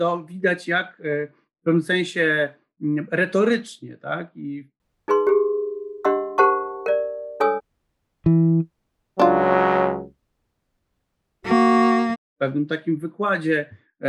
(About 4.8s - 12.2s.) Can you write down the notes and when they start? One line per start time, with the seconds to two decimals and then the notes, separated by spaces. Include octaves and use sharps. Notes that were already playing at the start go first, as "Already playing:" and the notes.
5.08 D#4 G#4 B4 C6
5.27 G4 G#4
6.05 D4 G4 D#5 F#5 C6 E6
6.38 G4 A#4 C5 F#5 A5 C#6
6.86 A#4 D5
7.40 D4 A4 C#5 G#5 D#6 E6
8.26 E3
9.19 C#2 F#3 D4 F4
11.46 A#3 F#4